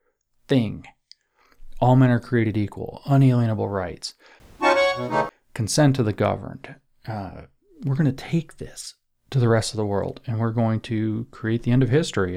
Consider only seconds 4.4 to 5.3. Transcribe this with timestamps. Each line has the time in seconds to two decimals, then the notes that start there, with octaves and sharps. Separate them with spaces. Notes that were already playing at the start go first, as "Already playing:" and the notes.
4.62 C#4 D#4 F4 F#4 A5 C#6
4.75 C#5 F#5 C#6
4.95 B2
5.09 C#3 E3 A3 D#4